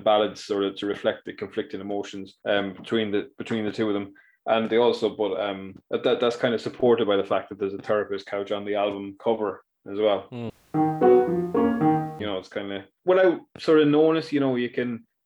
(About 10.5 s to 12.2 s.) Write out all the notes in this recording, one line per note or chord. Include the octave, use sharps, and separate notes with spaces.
D#3
F#3 B3 F#4
F3
A#3 C#4
D#3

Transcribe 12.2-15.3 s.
You know, it's kind of without sort of knowing you know, you can